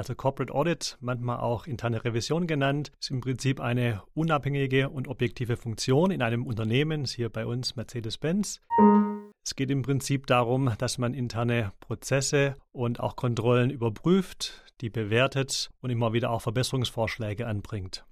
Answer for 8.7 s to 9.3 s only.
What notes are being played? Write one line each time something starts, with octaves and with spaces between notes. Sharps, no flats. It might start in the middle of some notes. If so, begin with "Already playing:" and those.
Already playing: A#5
G#3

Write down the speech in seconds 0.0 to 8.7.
Also Corporate Audit, manchmal auch interne Revision genannt, ist im Prinzip eine unabhängige und objektive Funktion in einem Unternehmen, hier bei uns Mercedes-Benz.